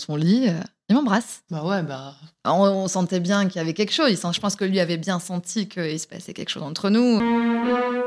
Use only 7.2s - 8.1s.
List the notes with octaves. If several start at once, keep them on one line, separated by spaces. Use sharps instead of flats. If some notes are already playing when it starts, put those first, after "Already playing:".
Already playing: A#3
B3